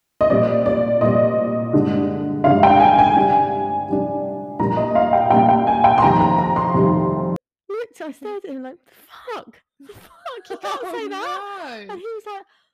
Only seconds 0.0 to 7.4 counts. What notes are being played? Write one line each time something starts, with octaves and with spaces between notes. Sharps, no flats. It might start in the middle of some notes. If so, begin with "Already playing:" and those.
D#5
A#2 G3 C4 D5
D5
A#2 G3 C4 D#5
G2 D3 G#3 D4
G2 D3 G#3 D4 F5
G5
G#5
G#5
C3 G3 D4
C3 G3 D4
A#2 G3 A#3 D4 A#5
D#5
F5
G5
A#2 G3 A#3 D4 G5
G5
G#5
G5
C6
F2 C3 D#3 G3 A#5
A#5
A#5
C6
F2 C3 D#3 G3